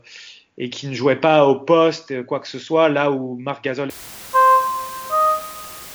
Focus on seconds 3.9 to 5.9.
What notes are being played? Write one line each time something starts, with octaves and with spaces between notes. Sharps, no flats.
C5
D#5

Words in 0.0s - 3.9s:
et qui ne jouaient pas au poste quoi que ce soit là où Marc Gasol